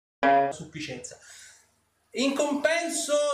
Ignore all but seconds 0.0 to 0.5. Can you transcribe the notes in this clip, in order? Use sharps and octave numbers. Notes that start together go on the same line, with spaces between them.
C#3